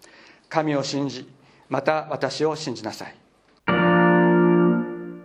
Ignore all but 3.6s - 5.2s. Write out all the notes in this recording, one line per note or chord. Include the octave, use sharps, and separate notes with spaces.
F3 A#3 D4 A#4 D5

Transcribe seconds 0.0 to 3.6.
神を信じまた私を信じなさい。